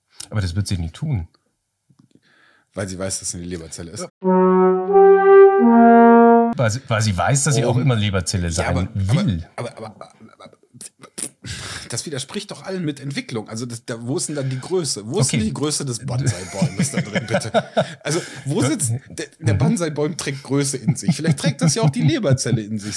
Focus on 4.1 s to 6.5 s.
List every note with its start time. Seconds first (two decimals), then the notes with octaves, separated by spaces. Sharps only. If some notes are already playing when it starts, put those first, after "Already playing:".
4.25 F#3
4.89 G4
5.61 A#3